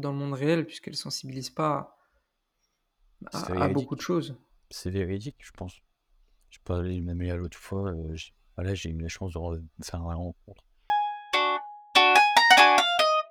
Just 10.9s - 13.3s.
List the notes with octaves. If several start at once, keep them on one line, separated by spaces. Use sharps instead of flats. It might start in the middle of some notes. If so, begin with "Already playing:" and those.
Already playing: G#5
D4 F#4
D4 F#4
G#5
A#5
F#5
D4 F#4 G#5
F5
D#5